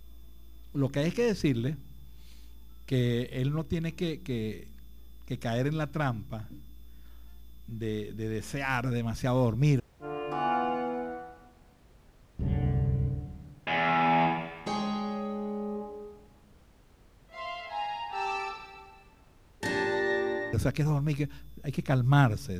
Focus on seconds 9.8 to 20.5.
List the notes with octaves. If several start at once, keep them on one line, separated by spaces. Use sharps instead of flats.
D3 F4
E3 B3 F#5
D1 C2 F#2 D3
E2
G#3 D4 G#4 C#5 G5
E5 F5 C6
G#5 A#5
G4 G5 A5 D6 E6
A#2 D4 G4 A5 A#6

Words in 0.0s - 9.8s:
lo que hay que decirle que él no tiene que, que, caer en la trampa de, de, desear demasiado dormir.